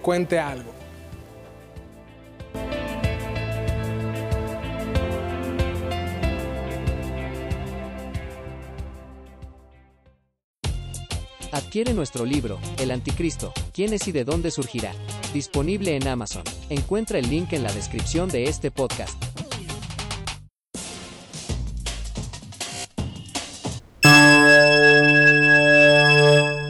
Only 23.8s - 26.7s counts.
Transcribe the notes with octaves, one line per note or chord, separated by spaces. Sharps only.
D3 G#6 E7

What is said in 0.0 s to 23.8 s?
cuente algo. Adquiere nuestro libro, El Anticristo, ¿quién es y de dónde surgirá? Disponible en Amazon. Encuentra el link en la descripción de este podcast.